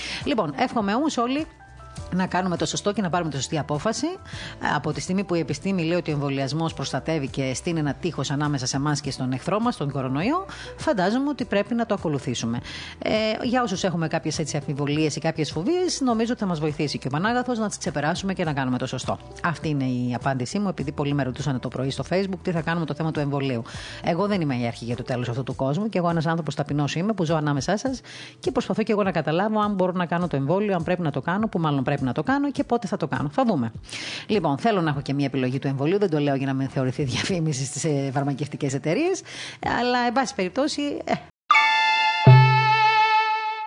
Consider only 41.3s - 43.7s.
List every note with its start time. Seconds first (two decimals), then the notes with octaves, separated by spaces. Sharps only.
41.51 F5 A5 D6 C#7
42.27 C3 A4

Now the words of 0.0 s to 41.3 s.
Λοιπόν, εύχομαι όμω όλοι να κάνουμε το σωστό και να πάρουμε τη σωστή απόφαση. Από τη στιγμή που η επιστήμη λέει ότι ο εμβολιασμός προστατεύει και στείνει ένα τείχος ανάμεσα σε εμάς και στον εχθρό μας, τον κορονοϊό, φαντάζομαι ότι πρέπει να το ακολουθήσουμε. Ε, για όσους έχουμε κάποιες αμφιβολίες ή κάποιες φοβίες, νομίζω ότι θα μας βοηθήσει και ο Πανάγαθος να τις ξεπεράσουμε και να κάνουμε το σωστό. Αυτή είναι η απάντησή μου, επειδή πολλοί με ρωτούσαν το πρωί στο Facebook τι θα κάνουμε το θέμα του εμβολίου. Εγώ δεν είμαι η αρχή για το τέλος αυτού του κόσμου και εγώ ένας άνθρωπος ταπεινός είμαι που ζω ανάμεσά σας και προσπαθώ και εγώ να καταλάβω αν μπορώ να κάνω το εμβόλιο, αν πρέπει να το κάνω, που μάλλον πρέπει πρέπει να το κάνω και πότε θα το κάνω. Θα δούμε. Λοιπόν, θέλω να έχω και μια επιλογή του εμβολίου. Δεν το λέω για να μην θεωρηθεί διαφήμιση στις φαρμακευτικές εταιρείες. Αλλά, εν πάση περιπτώσει, ε,